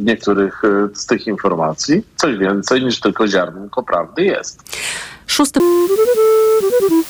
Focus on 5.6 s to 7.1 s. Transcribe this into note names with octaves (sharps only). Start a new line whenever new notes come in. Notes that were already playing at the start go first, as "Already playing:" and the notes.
Already playing: F4
G4
A4
B4
A4
G4
B4
G4
E4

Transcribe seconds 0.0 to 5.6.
niektórych e, z tych informacji coś więcej niż tylko ziarnko prawdy jest. Szósty